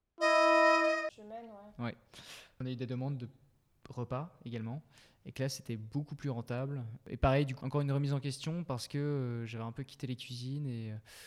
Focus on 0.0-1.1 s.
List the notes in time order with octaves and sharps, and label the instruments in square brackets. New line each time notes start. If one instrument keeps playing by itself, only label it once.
[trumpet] E4 [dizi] D#5